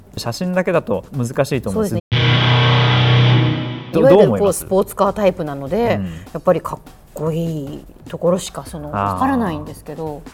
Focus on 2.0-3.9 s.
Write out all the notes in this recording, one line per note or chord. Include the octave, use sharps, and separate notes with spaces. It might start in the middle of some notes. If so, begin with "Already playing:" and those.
B2 D#3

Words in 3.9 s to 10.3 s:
いわゆるこうスポーツカータイプなので、うん、やっぱりかっこいいところしかそのわからないんですけど。